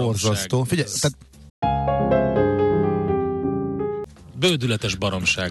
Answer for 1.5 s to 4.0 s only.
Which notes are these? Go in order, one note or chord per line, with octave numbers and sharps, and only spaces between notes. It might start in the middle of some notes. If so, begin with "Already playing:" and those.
C#2 F5 G#5
C#5 F5
C3 F3 G#3
C5 E5
G2 G#4 C5
G#4
E3 G3
G4
F2 G4
C#3 G3 G4
G#4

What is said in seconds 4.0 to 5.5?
bődületes baromság.